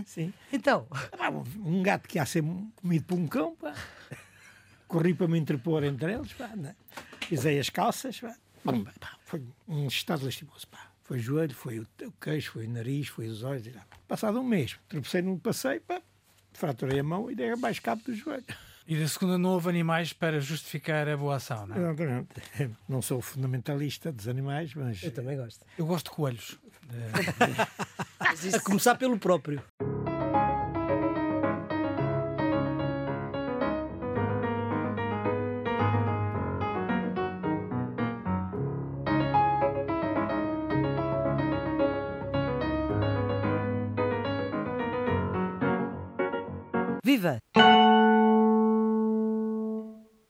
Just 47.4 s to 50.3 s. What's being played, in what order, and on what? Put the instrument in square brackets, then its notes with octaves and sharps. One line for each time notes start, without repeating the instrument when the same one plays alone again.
[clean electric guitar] A3 F#5